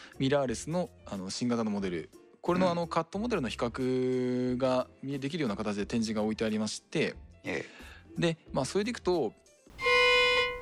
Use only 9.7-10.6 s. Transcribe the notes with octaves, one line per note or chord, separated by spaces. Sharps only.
B4 C6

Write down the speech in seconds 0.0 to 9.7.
ミラーレスのあの新型のモデル。これのあのカットモデルの比較が見できるような形で展示が置いてありまして。えで、まあ、それでいくと